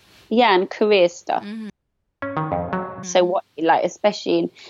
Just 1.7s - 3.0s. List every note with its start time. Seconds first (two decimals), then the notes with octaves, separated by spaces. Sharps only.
2.22 C#4
2.37 D#3
2.52 F2
2.73 F#3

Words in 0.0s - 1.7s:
yeah and career stuff mm-hmm.